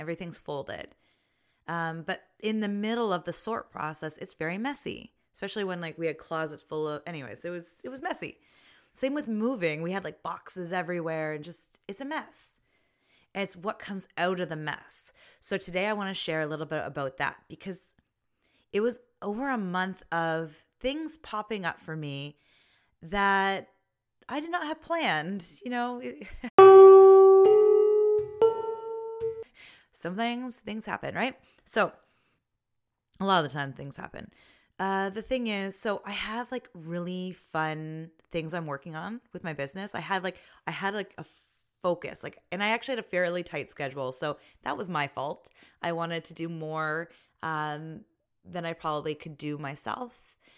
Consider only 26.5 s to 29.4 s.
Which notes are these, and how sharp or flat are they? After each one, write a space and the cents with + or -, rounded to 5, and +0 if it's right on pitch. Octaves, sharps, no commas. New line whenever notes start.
G4 -30
G#4 +30
A4 +40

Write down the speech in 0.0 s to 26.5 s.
Everything's folded. Um, but in the middle of the sort process, it's very messy, especially when like we had closets full of, anyways, it was, it was messy. Same with moving. We had like boxes everywhere and just, it's a mess. It's what comes out of the mess. So today I want to share a little bit about that because it was over a month of things popping up for me that I did not have planned. You know,